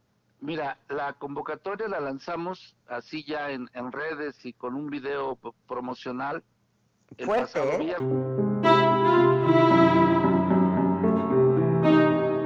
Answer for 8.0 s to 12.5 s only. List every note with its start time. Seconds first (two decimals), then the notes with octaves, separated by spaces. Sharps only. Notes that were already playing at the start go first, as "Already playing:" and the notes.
Already playing: C3
8.11 C4
8.38 G#3
8.64 C3 E4
8.91 C3
9.04 F4
9.17 C3
9.44 D#3 E4
9.71 F#2
9.97 D#3
10.24 F#2
10.51 F#2
10.77 F#2
11.03 A3
11.30 C3
11.57 E3
11.83 C3 D#4
12.10 C3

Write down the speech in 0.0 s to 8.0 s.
Mira, la convocatoria la lanzamos así ya en, redes y con un video promocional fuerte, ¿eh?